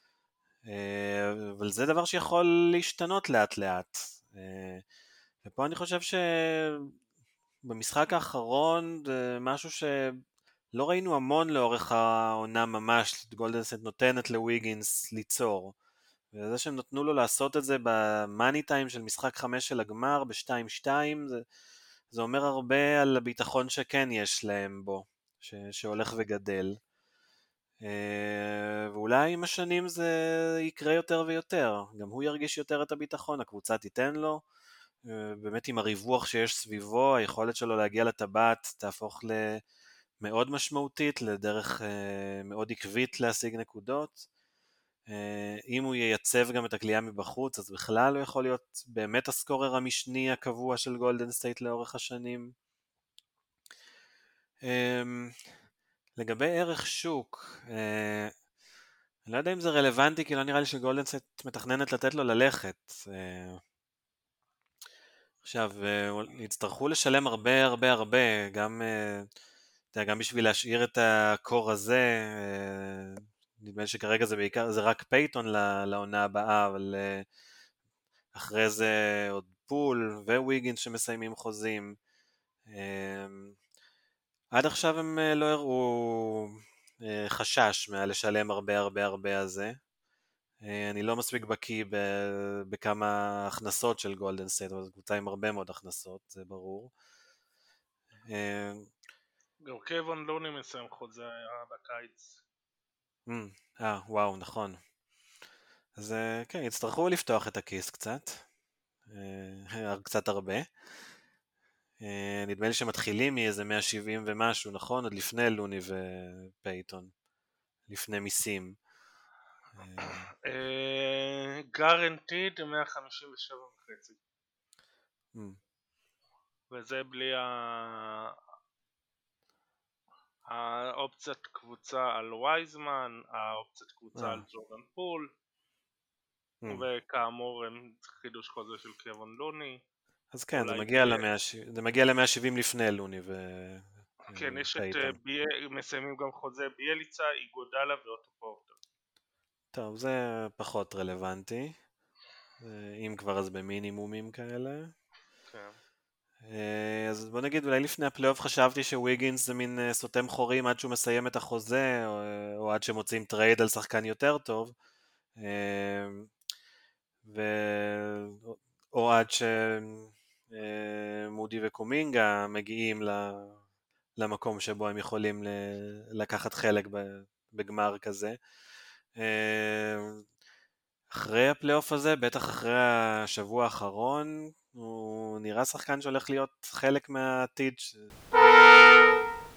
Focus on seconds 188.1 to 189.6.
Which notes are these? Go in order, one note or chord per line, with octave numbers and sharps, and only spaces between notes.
B3 A4 A#4